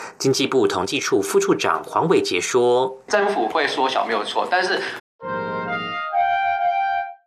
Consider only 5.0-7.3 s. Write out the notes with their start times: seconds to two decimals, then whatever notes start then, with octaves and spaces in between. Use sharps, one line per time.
5.21 A#1 G#2 D#3 G3 A#4 C5
5.67 D#5 F5
6.11 F5 G5
6.57 F5 G5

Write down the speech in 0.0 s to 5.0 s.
经济部统计处副处长黄伟杰说：“增幅会缩小没有错，但是。”